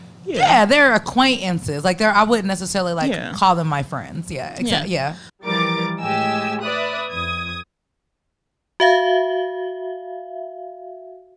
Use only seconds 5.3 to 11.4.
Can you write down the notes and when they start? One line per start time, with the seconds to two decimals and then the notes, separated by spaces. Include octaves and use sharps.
5.44 E3 F3 G3 A#4 D6 A6
6.00 A2 G#3 G4 D#5 G#5 E6
6.61 B4 D5 E5 D#6 F#6
7.09 F2 D#6 G#6
8.80 F#4 E5 F5